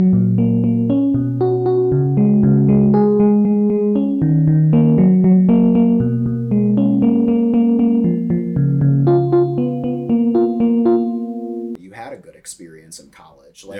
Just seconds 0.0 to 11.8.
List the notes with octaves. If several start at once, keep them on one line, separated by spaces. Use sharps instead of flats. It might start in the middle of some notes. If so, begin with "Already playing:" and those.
Already playing: F#3
A#2
A#3
A#3
C#4
B2
F#4
F#4
C#3
G#3
C#3
G#3
G#4
G#3
G#3
G#3
C#4
D#3
D#3
A#3
F#3
F#3
A#3
A#3
B2
B2
G#3
C#4
A#3
A#3
A#3
A#3
F3
F3
C#3
C#3
F4
F4
B3
B3
A#3
F4
A#3
F4